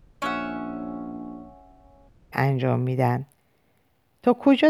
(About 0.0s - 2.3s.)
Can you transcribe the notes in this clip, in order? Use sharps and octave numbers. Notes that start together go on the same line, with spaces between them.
A#1 C#4 E5 F#5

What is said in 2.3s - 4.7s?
انجام میدن؟ تا کجا